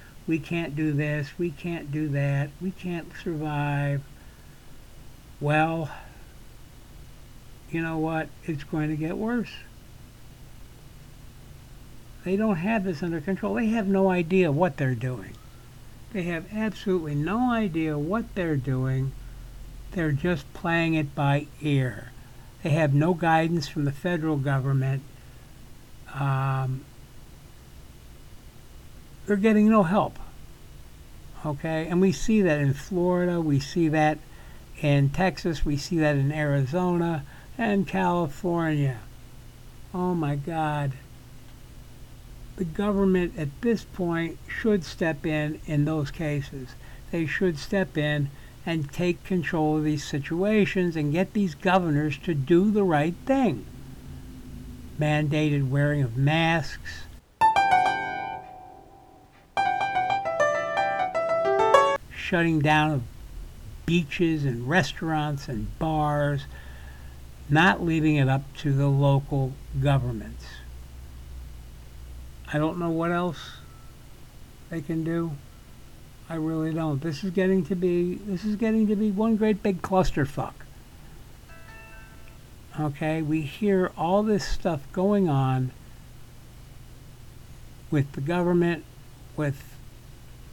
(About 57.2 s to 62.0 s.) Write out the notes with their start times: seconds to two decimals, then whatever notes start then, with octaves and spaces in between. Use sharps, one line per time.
57.41 A5
57.56 G5
57.71 F#5
57.86 G5
59.57 G5
59.65 F#5
59.81 G5
59.95 F#5
60.10 G5
60.25 E5
60.40 D5
60.55 E5
60.77 G5
60.99 F#5
61.15 E5
61.29 E5
61.45 G4
61.59 A4
61.74 C#5